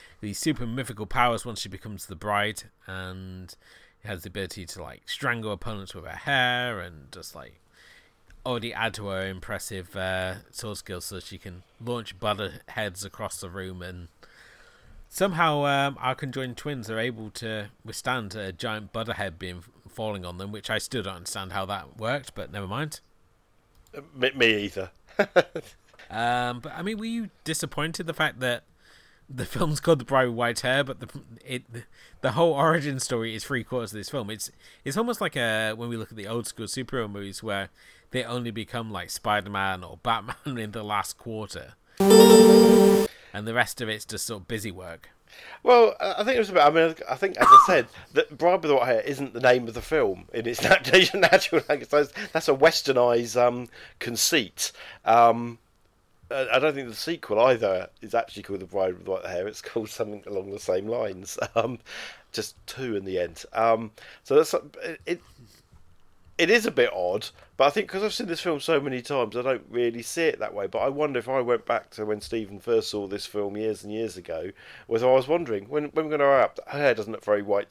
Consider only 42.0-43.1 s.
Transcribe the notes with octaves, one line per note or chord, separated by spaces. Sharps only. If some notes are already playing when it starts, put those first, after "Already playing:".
Already playing: G3
A#3 A4
A#4
A4
G3
G3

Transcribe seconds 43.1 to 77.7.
and the rest of it's just sort of busy work. Well, uh, I think it was about. I mean, I think as I said, that Bride with the White Hair isn't the name of the film in its natural language. That's a westernised um, conceit. Um, I don't think the sequel either is actually called The Bride with White Hair. It's called something along the same lines. Um, just two in the end. Um, so that's it. It is a bit odd, but I think because I've seen this film so many times, I don't really see it that way. But I wonder if I went back to when Stephen first saw this film years and years ago, whether I was wondering when when we're going to her hair doesn't look very white